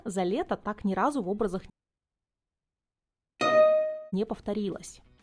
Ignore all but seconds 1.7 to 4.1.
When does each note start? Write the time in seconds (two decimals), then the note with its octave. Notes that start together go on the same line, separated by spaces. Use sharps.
3.41 D#5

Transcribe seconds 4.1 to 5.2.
не повторилась.